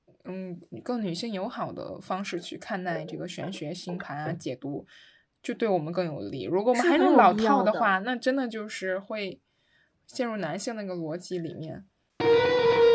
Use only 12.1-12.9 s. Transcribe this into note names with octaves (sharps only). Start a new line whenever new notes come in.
A#4
B4
B4
A#4
B4
A#4